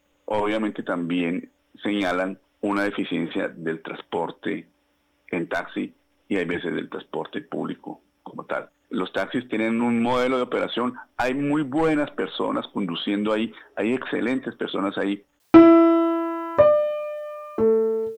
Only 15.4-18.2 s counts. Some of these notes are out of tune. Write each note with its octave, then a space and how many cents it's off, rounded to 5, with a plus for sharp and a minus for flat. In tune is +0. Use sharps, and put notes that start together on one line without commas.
E4 +15
D5 +30
A3 +20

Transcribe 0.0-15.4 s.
obviamente también señalan una deficiencia del transporte en taxi y hay veces del transporte público como tal. Los taxis tienen un modelo de operación, hay muy buenas personas conduciendo ahí, hay excelentes personas ahí.